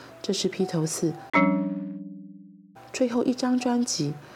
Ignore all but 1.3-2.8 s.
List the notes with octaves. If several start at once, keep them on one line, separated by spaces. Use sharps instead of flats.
F3 G3 C#4 D4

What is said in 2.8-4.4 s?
最后一张专辑。